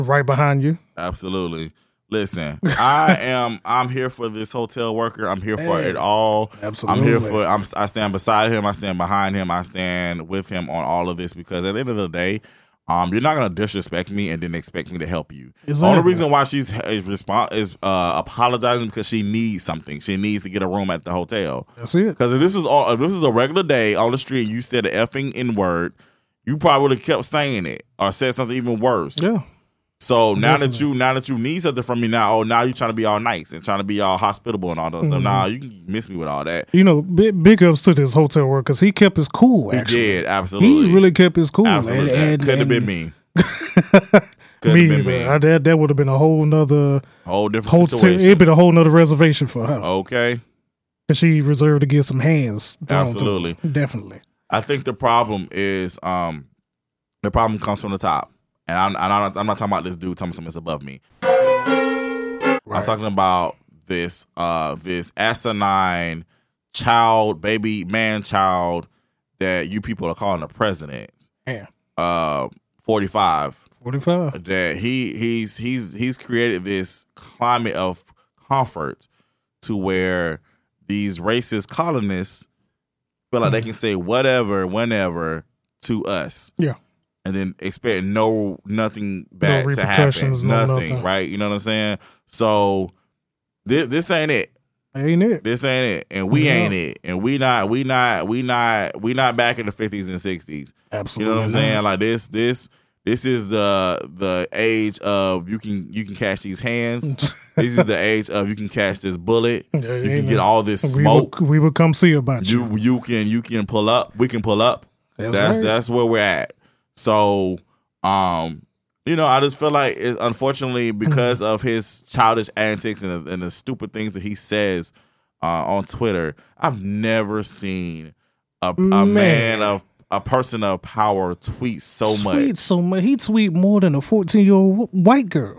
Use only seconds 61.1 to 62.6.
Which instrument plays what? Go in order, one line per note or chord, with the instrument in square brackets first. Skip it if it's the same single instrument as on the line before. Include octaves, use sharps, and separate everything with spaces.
[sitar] A2 A#3 [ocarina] C5
[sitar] B2 B4
[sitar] C4 A#4 [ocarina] A4
[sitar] C4 G#4 A4 [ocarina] B4